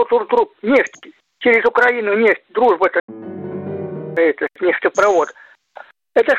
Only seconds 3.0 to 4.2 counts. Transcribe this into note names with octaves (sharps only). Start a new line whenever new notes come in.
A2
G2 F#3 F#4
D3
F#3 F#4
G2
D#3 G3 G4
F#3
D#3